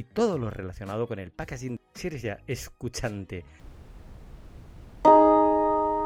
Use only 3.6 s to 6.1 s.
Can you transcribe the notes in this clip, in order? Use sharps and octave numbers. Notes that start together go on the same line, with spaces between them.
D#4 G#4